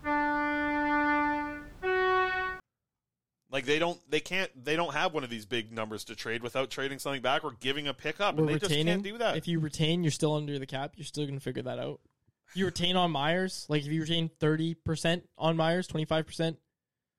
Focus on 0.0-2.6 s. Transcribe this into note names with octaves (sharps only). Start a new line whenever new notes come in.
D4
F#4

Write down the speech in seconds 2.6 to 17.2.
Like they don't, they can't, they don't have one of these big numbers to trade without trading something back or giving a pickup, We're and they just can't do that. If you retain, you're still under the cap. You're still going to figure that out. If you retain on Myers, like if you retain 30% on Myers, 25%,